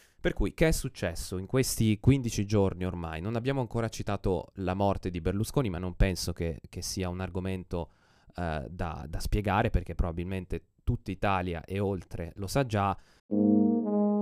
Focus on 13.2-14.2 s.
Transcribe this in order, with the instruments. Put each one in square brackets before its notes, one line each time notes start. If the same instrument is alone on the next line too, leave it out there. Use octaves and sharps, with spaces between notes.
[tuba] G#2 [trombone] A#3
[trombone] G#3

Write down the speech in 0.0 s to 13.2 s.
Per cui che è successo in questi 15 giorni ormai? Non abbiamo ancora citato la morte di Berlusconi, ma non penso che, che sia un argomento uh, da, da spiegare perché probabilmente tutta Italia e oltre lo sa già.